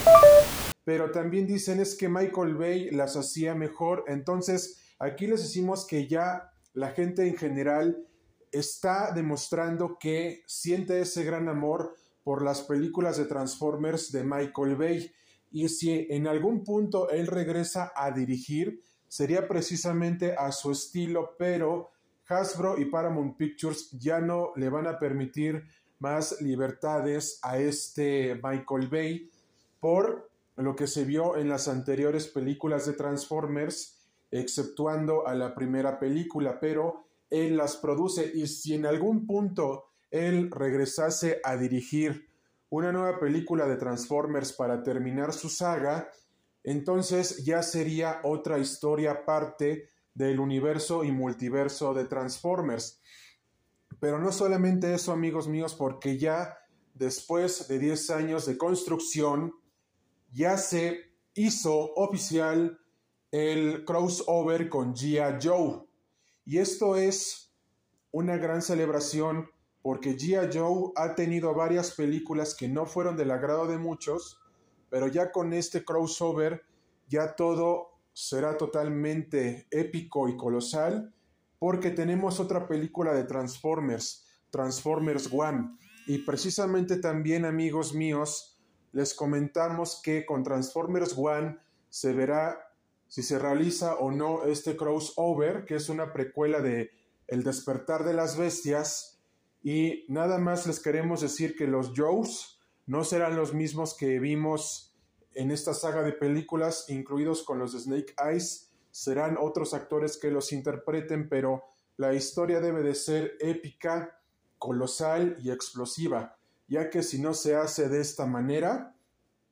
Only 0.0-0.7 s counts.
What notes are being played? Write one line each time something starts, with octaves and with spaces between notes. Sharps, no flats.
E5
D6
D5